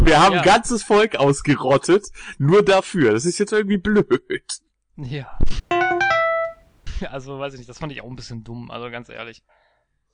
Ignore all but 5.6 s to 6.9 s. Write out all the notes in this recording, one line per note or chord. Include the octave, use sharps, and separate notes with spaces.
F4
F#5
F4
G5
E5